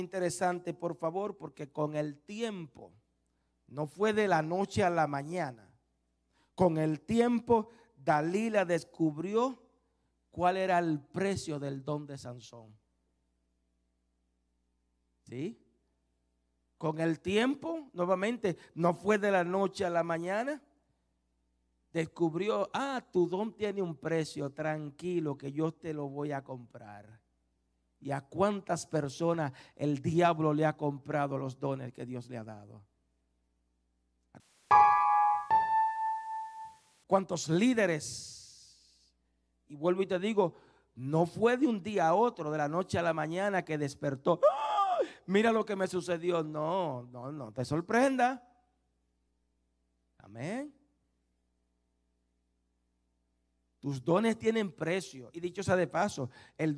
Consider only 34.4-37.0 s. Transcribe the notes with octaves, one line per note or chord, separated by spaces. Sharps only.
G#5 B5 C#6 D6
A5